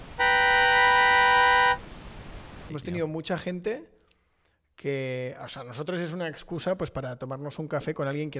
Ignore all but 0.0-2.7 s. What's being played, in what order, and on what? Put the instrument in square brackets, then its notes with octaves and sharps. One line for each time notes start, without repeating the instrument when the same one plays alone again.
[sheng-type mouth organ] B4 G5 A#5 B5